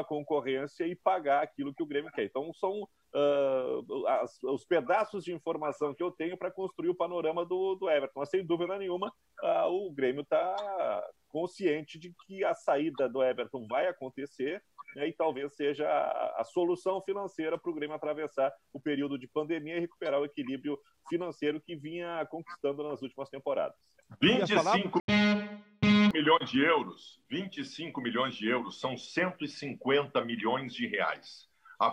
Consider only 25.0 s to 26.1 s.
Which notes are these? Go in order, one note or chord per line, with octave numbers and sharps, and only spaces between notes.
G#3
G#3